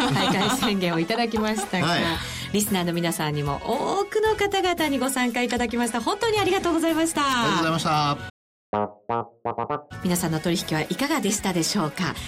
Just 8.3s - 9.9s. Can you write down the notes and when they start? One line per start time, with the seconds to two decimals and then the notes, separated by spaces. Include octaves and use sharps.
8.73 G#2
9.09 A#2
9.45 A#2
9.58 A#2
9.70 D3